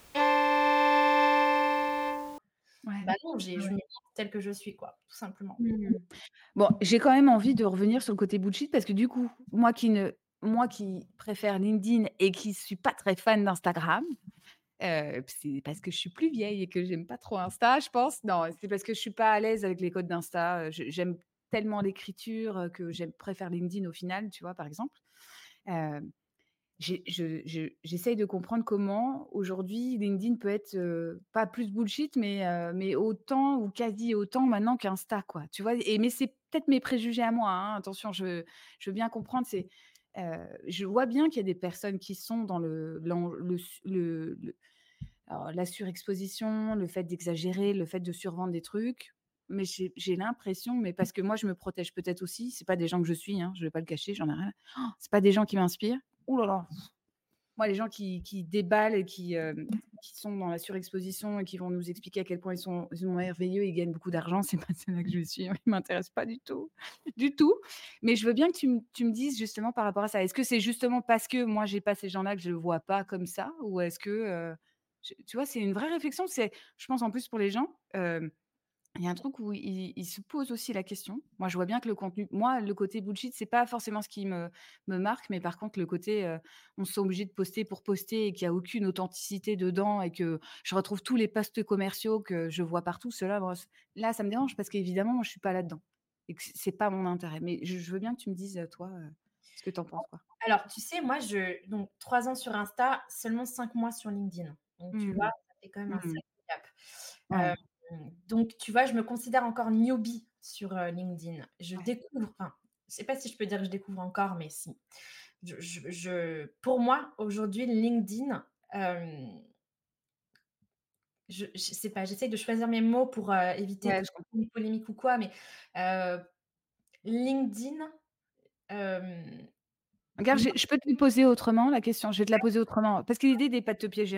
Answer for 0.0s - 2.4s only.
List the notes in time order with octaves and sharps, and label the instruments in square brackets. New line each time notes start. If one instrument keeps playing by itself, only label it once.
[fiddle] D4 C5